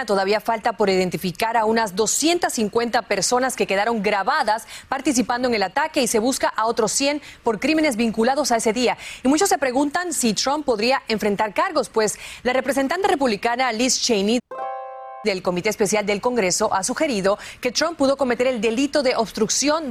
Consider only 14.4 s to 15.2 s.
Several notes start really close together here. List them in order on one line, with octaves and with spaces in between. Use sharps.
C5 E5 G5 C#5